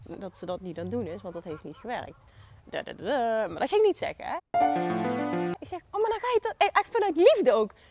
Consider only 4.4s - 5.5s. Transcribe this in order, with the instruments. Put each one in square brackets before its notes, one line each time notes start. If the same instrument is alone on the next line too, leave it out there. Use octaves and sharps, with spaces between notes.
[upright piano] F5
[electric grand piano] D4 [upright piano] F#5
[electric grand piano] F3
A2
B3
D4
F3